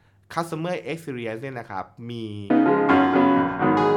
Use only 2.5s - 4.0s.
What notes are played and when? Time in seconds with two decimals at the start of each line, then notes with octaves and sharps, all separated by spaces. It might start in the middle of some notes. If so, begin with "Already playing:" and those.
Already playing: C#3 B3 D#4
2.66 F3 G#3
2.89 F#2 C#4 F4
3.13 C#3 F#3 B3
3.37 A#1
3.59 G#2 D#3 F#3 B3
3.77 G#4